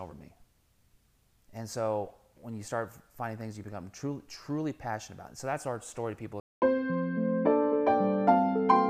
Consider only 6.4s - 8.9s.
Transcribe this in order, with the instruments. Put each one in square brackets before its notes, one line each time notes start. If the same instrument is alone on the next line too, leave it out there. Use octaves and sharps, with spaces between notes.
[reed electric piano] C4 [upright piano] C5
[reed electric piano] F3
A3
[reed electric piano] D4 [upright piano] A4 D5
[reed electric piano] A4
[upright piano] D5 G5
[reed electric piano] G3
[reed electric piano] C4 [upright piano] F5 A5
[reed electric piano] A4
[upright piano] G5 C6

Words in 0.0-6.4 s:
over me. And so when you start finding things you become truly, truly passionate about. So that's our story to people